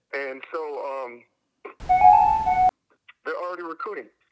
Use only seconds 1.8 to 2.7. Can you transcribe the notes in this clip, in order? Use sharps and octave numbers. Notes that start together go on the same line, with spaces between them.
F#5
G#5
A5
F#5